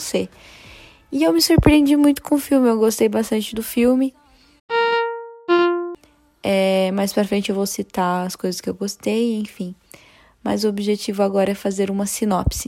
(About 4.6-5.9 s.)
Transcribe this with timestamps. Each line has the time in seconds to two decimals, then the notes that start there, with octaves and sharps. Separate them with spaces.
4.71 A#4
5.49 F4